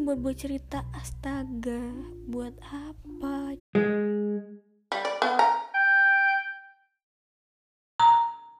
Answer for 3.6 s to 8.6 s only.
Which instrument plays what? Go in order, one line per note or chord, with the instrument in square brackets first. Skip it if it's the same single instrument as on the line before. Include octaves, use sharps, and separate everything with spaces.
[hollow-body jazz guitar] G#3
[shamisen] G3
D5
B3
A#5
[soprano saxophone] G5
[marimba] A#5